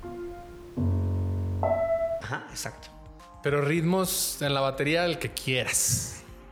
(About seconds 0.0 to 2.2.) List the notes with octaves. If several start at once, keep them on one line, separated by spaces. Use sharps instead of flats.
F4
F#1
E5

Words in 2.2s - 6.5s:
Ajá, exacto. Pero ritmos en la batería, el que quieras.